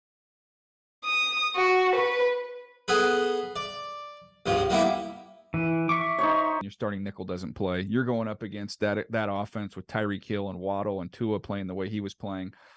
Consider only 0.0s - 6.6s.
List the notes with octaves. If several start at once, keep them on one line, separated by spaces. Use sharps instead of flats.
D#6
F#4
B4
B3 G#4 A4 B4
D5
C#2 G2 C3 F3
G3 A#3 B3 E4 G4
E3
E5 C#6 D6
D#4 C5 C#5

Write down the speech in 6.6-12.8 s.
your starting nickel, doesn't play. You're going up against that that offense with Tyreek Hill and Waddle and Tua playing the way he was playing.